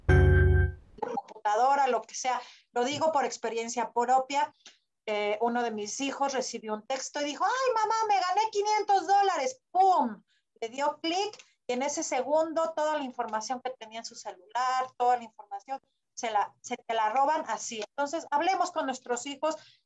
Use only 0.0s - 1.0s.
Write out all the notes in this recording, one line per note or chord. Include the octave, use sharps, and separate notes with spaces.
C2 F2 C#3 F#4 G6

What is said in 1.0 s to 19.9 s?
computadora, lo que sea. Lo digo por experiencia propia. uno de mis hijos recibió un texto y dijo, ay mamá, me gané 500 dólares. ¡Pum! Le dio clic y en ese segundo toda la información que tenía en su celular, toda la información, se, la, te la roban así. Entonces, hablemos con nuestros hijos